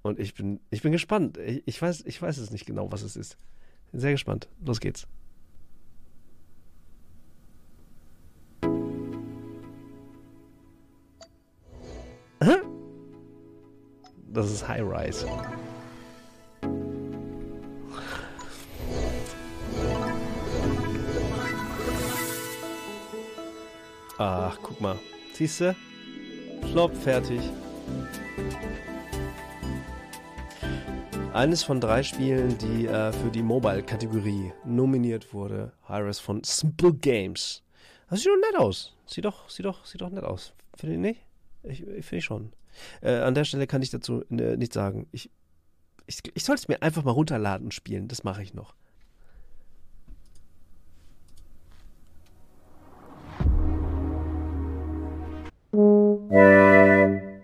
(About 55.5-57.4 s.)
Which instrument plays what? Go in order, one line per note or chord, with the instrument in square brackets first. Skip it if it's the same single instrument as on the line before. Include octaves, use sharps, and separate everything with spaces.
[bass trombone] G#3
[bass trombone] G2 [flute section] B4 D5 E5